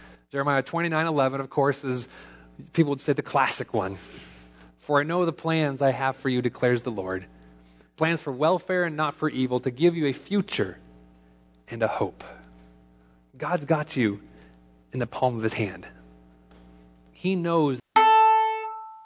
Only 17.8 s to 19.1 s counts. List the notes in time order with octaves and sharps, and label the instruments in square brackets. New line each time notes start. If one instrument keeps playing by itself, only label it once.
[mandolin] A4